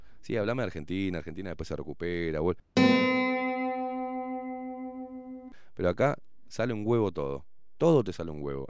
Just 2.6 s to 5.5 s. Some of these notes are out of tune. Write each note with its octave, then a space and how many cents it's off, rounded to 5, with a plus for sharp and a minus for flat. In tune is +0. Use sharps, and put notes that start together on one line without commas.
C4 -40